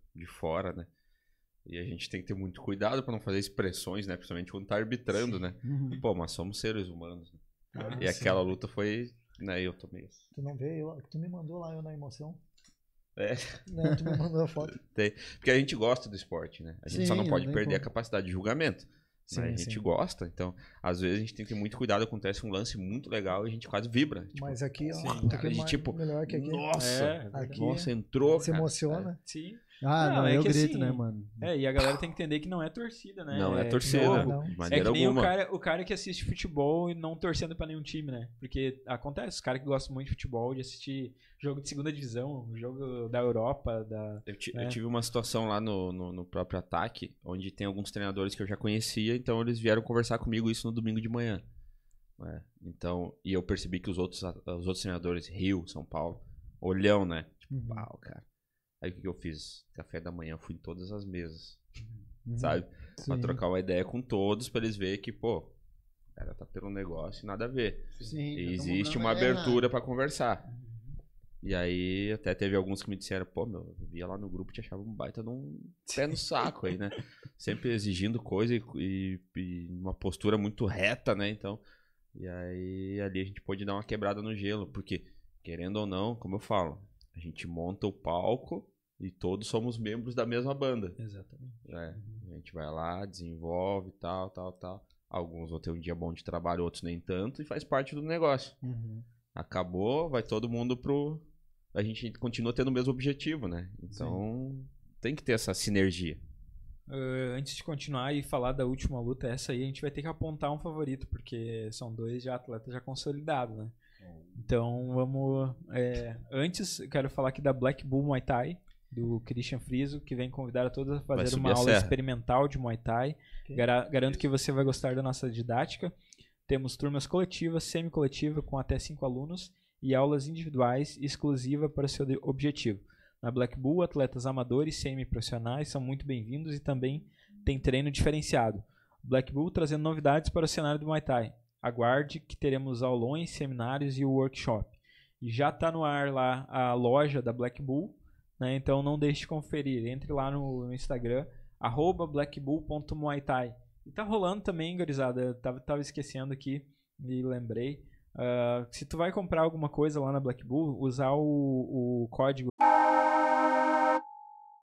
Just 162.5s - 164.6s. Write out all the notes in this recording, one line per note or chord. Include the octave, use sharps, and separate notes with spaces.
C4 D#4 G#5 A5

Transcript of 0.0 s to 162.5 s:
de fora, né? E a gente tem que ter muito cuidado pra não fazer expressões, né? Principalmente quando tá arbitrando, né? Pô, mas somos seres humanos. Né? Ah, e sim. aquela luta foi, né? Eu tomei. Tu não vê? Eu, tu me mandou lá eu na emoção. É. Não, tu me mandou a foto. Porque a gente gosta do esporte, né? A gente Sim, só não pode tem perder como. a capacidade de julgamento. Sim, né? A gente sim. gosta, então, às vezes a gente tem que ter muito cuidado, acontece um lance muito legal e a gente quase vibra. Tipo, Mas aqui, ó, sim, aqui cara, é de mais- tipo, melhor que aqui. Nossa, É, aqui nossa, entrou, se cara. emociona. Sim. Ah, Não, não, é eu que grito, assim, né, mano? É, e a galera tem que entender que não é torcida, né? Não, é torcida, jogo. não. de É maneira que nem alguma. o cara, o cara que assiste futebol e não torcendo pra nenhum time, né? Porque acontece, os caras que gostam muito de futebol, de assistir jogo de segunda divisão, jogo da Europa, da. Eu, ti- É. eu tive uma situação lá no, no, no próprio ataque, onde tem alguns treinadores que eu já conhecia, então eles vieram conversar comigo isso no domingo de manhã. É, então, e eu percebi que os outros, a- os outros treinadores, Rio, São Paulo, olhão, né? Tipo, Uhum. pau, cara. Aí o que, que eu fiz? Café da manhã, eu fui em todas as mesas, Uhum. sabe? Pra Sim. trocar uma ideia com todos, pra eles verem que, pô, o cara tá pelo negócio e nada a ver. Sim, E existe uma ideia, abertura pra conversar. E aí até teve alguns que me disseram, pô, meu, eu via lá no grupo e te achava um baita de um pé no saco aí, né? Sempre exigindo coisa e, e, e uma postura muito reta, né? Então, e aí ali a gente pôde dar uma quebrada no gelo, porque, querendo ou não, como eu falo, a gente monta o palco e todos somos membros da mesma banda. Exatamente. né? A gente vai lá, desenvolve, tal, tal, tal. Alguns vão ter um dia bom de trabalho, outros nem tanto, e faz parte do negócio. Uhum. Acabou, vai todo mundo pro. A gente continua tendo o mesmo objetivo, né? Então tem que ter essa sinergia. Uh, antes de continuar e falar da última luta, essa aí a gente vai ter que apontar um favorito, porque são dois já atletas já consolidados, né? Então vamos. é, antes, eu quero falar aqui da Black Bull Muay Thai, do Christian Friso, que vem convidar a todos a fazer uma a aula serra. experimental de Muay Thai. Gara- garanto que você vai gostar da nossa didática. Temos turmas coletivas, semi-coletiva, com até cinco alunos, e aulas individuais exclusiva para o seu objetivo. Na Black Bull, atletas amadores e semi-profissionais são muito bem-vindos e também tem treino diferenciado. Black Bull trazendo novidades para o cenário do Muay Thai. Aguarde que teremos aulões, seminários e o workshop. E já está no ar lá a loja da Black Bull, né? então não deixe de conferir. Entre lá no, Instagram, blackbull.muaythai. E tá rolando também, gurizada, tava, tava esquecendo aqui e lembrei. Ah, se tu vai comprar alguma coisa lá na Black Bull, usar o, o código